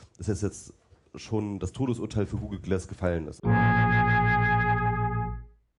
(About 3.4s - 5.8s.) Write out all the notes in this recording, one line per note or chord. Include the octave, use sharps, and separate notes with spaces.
A1 A#2 F3 G#4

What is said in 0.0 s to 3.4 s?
dass jetzt jetzt schon das Todesurteil für Google Glass gefallen ist.